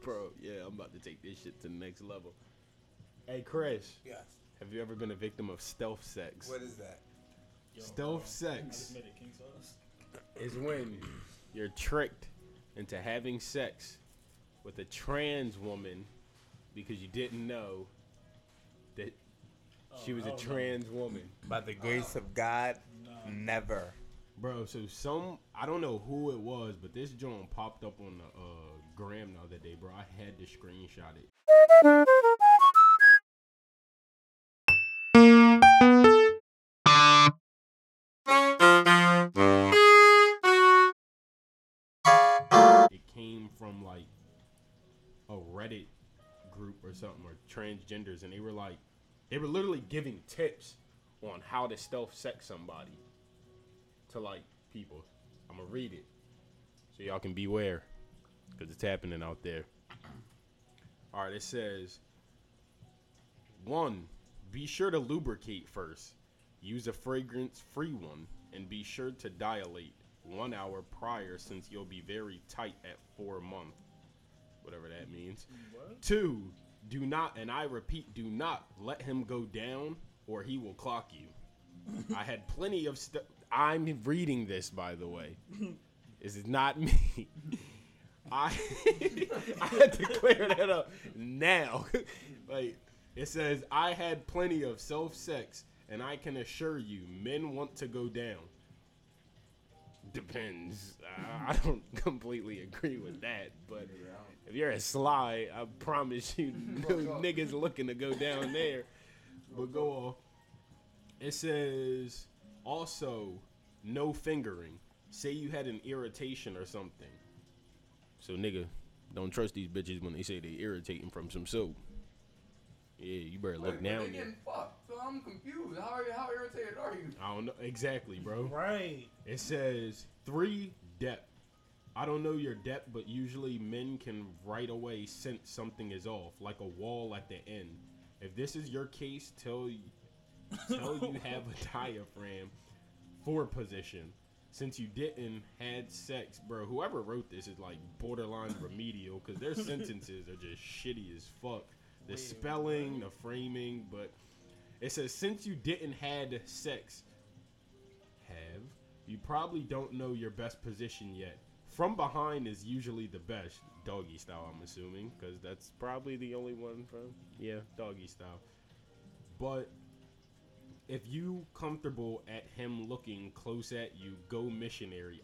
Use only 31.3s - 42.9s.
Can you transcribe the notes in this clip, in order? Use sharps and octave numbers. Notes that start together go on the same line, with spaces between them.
D#5
E5
D4
C5
A#4
G#5
C#6
E6
G#6
E7
A#3
G5
B3
A4
D3
C#4
F3
F3
G2
G#4
F#4
G#4 D5 F5 B5 C#6
F#3 G3 A3 A#3 F4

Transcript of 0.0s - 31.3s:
Bro, yeah, I'm about to take this shit to the next level. Hey, Chris, Yes. have you ever been a victim of stealth sex? What is that? Yo, Stealth I sex just made it king sauce. is when you're tricked into having sex with a trans woman because you didn't know that she was Oh, a hell no. trans woman. By the grace of God, No. never. Bro, so some I don't know who it was, but this joint popped up on the uh, gram the other day, bro. I had to screenshot it.